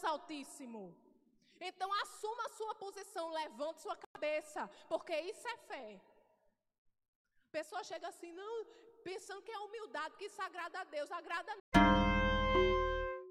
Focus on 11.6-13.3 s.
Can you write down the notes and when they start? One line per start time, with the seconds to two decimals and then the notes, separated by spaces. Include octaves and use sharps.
11.74 D#1 G#2 G3 D4 C5 F5
12.55 F#4 C6